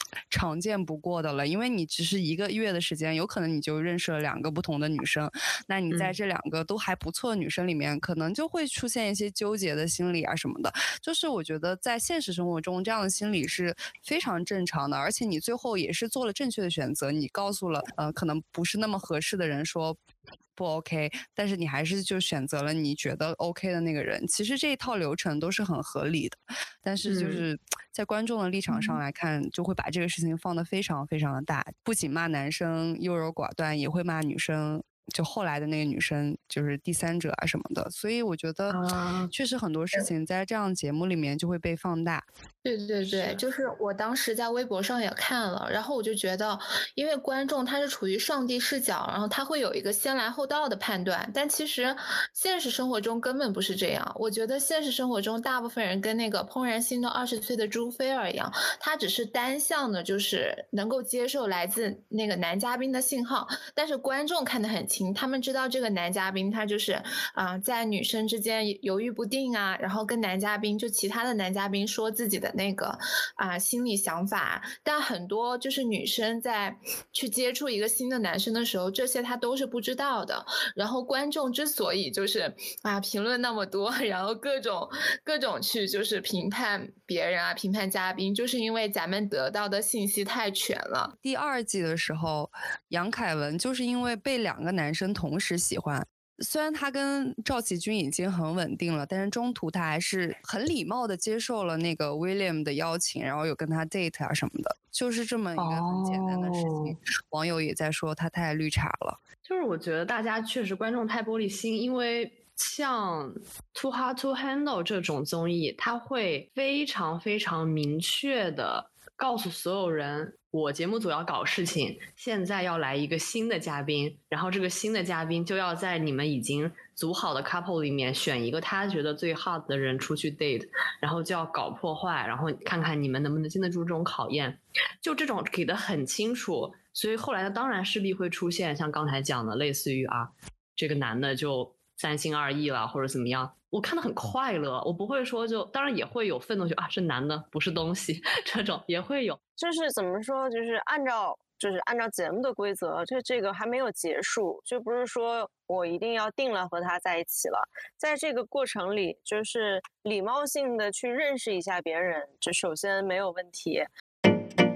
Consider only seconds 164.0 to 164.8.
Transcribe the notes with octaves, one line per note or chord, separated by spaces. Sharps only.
G#2 F3 A#3 D4
F3 A#3 D4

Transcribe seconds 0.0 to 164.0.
常见不过的了，因为你只是一个月的时间，有可能你就认识了两个不同的女生，那你在这两个都还不错的女生里面，可能就会出现一些纠结的心理啊什么的。就是我觉得在现实生活中，这样的心理是非常正常的，而且你最后也是做了正确的选择，你告诉了呃可能不是那么合适的人说 不 OK，但是你还是就选择了你觉得 OK 的那个人。其实这一套流程都是很合理的，但是就是在观众的立场上来看，就会把这个事情放得非常非常的大，不仅骂男生优柔寡断，也会骂女生。就后来的那个女生就是第三者啊什么的，所以我觉得确实很多事情在这样节目里面就会被放大。对对对，就是我当时在微博上也看了，然后我就觉得，因为观众他是处于上帝视角，然后他会有一个先来后到的判断，但其实现实生活中根本不是这样。我觉得现实生活中大部分人跟那个怦然心动二十岁的朱菲儿一样，他只是单向的，就是能够接受来自那个男嘉宾的信号，但是观众看得很清。他们知道这个男嘉宾他就是啊，在女生之间犹豫不定啊，然后跟男嘉宾就其他的男嘉宾说自己的那个啊心理想法，但很多就是女生在去接触一个新的男生的时候，这些她都是不知道的。然后观众之所以就是啊评论那么多，然后各种各种去就是评判别人啊，评判嘉宾，就是因为咱们得到的信息太全了。第二季的时候，杨凯文就是因为被两个男男生同时喜欢，虽然他跟赵启军已经很稳定了，但是中途他还是很礼貌的接受了那个 William 的邀请，然后有跟他 date 啊什么的，就是这么一个很简单的事情。网友也在说他太绿茶了，就是我觉得大家确实观众太玻璃心，因为像 Too Hard to Handle 这种综艺，它会非常非常明确的 告诉所有人。我节目组要搞事情，现在要来一个新的嘉宾，然后这个新的嘉宾就要在你们已经组好的 couple 里面选一个他觉得最 hot 的人出去 date，然后就要搞破坏，然后看看你们能不能经得住这种考验。就这种给的很清楚，所以后来呢，当然势必会出现像刚才讲的，类似于啊，这个男的就三心二意了或者怎么样。我看的很快乐，我不会说就，当然也会有愤怒，就啊是男的不是东西 这种也会有。就是怎么说，就是按照就是按照节目的规则，这这个还没有结束，就不是说我一定要定了和他在一起了。在这个过程里，就是礼貌性的去认识一下别人，这首先没有问题。